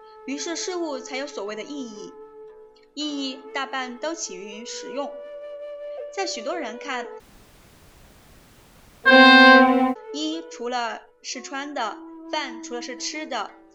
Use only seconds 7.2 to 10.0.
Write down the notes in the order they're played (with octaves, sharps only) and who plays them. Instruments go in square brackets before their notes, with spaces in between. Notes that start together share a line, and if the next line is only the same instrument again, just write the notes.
[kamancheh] B3 C4 [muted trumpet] C5